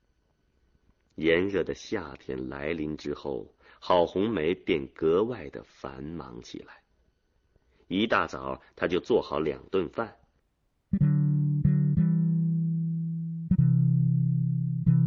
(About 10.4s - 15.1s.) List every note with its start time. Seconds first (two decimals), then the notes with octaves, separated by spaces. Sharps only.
10.93 G3
11.01 D3 F#3
11.65 D3 F#3
11.97 E3 G3
13.51 F#3
13.58 C3 E3
14.86 C3 E3